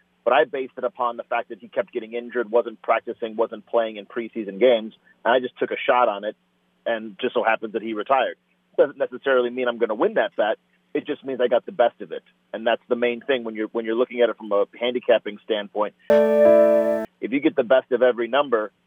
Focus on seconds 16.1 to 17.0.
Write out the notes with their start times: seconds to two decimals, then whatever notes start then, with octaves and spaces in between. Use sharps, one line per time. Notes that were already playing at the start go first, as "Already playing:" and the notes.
Already playing: A3 D5
16.45 E4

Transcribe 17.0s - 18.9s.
If you get the best of every number,